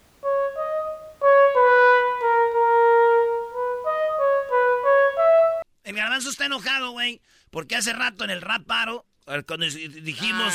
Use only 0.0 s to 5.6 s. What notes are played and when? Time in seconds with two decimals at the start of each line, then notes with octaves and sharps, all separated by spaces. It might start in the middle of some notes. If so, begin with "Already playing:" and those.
0.24 C#5
0.57 D#5
1.23 C#5
1.57 B4
2.22 A#4
2.54 A#4
3.53 B4
3.86 D#5
4.19 C#5
4.51 B4
4.85 C#5
5.18 E5